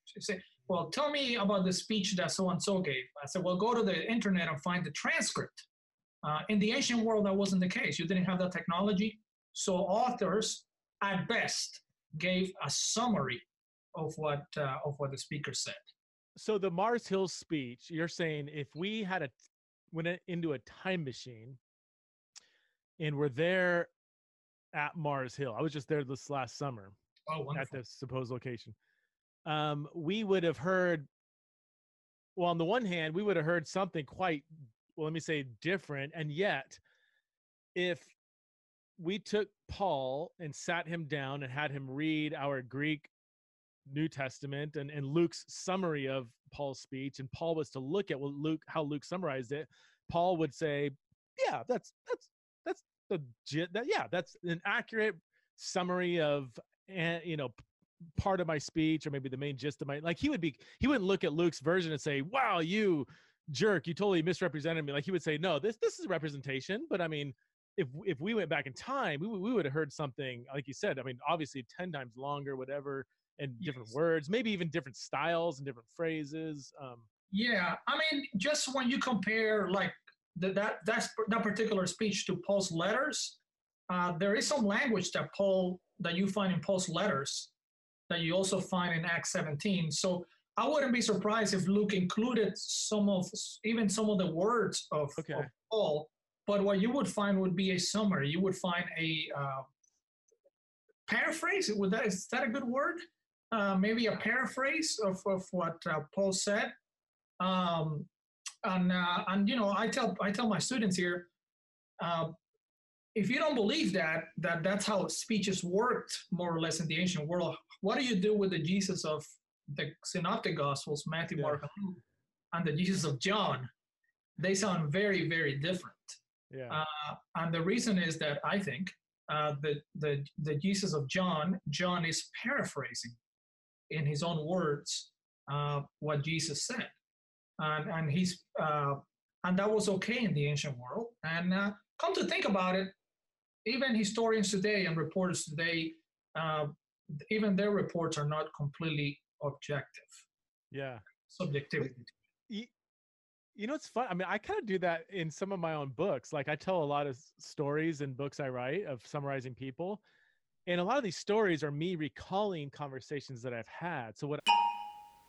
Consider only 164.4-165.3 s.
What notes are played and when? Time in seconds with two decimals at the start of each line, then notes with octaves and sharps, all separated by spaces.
164.47 G#5 A#5 D#7 F#7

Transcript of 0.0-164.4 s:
You say, well, tell me about the speech that so and so gave. I said, well, go to the internet and find the transcript. Uh, in the ancient world, that wasn't the case. You didn't have that technology, so authors, at best, gave a summary of what uh, of what the speaker said. So the Mars Hill speech, you're saying if we had a went into a time machine and we're there at Mars Hill. I was just there this last summer oh, at the supposed location. Um, we would have heard well on the one hand we would have heard something quite well let me say different. And yet if we took Paul and sat him down and had him read our Greek New Testament and, and Luke's summary of Paul's speech, and Paul was to look at what Luke how Luke summarized it, Paul would say, "Yeah, that's that's that's the that yeah, that's an accurate summary of and you know part of my speech or maybe the main gist of my like he would be he wouldn't look at Luke's version and say, "Wow, you jerk, you totally misrepresented me." Like he would say, "No, this this is representation, but I mean." if if we went back in time, we we would have heard something like you said. I mean, obviously ten times longer, whatever, and different yes. words, maybe even different styles and different phrases. Um, yeah, I mean, just when you compare like the, that that's that particular speech to Paul's letters, uh, there is some language that Paul that you find in Paul's letters that you also find in Acts 17. So I wouldn't be surprised if Luke included some of even some of the words of, okay. of Paul but what you would find would be a summary. You would find a uh, paraphrase. Would that is that a good word? Uh, maybe a paraphrase of, of what uh, Paul said. Um, and uh, and you know, I tell I tell my students here, uh, if you don't believe that that that's how speeches worked more or less in the ancient world, what do you do with the Jesus of the Synoptic Gospels, Matthew, yeah. Mark, and Luke, and the Jesus of John? They sound very very different. Yeah. Uh, and the reason is that I think uh, the, the, the Jesus of John, John is paraphrasing in his own words uh, what Jesus said. And, and, he's, uh, and that was okay in the ancient world. And uh, come to think about it, even historians today and reporters today, uh, even their reports are not completely objective. Yeah. Subjectivity you know it's fun i mean i kind of do that in some of my own books like i tell a lot of stories in books i write of summarizing people and a lot of these stories are me recalling conversations that i've had so what